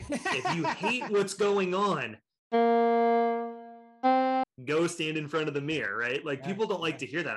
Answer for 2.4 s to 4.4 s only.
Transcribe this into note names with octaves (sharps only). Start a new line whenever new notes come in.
A#3
C4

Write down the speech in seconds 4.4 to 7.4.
go stand in front of the mirror, right? Like yeah, people don't like to hear that.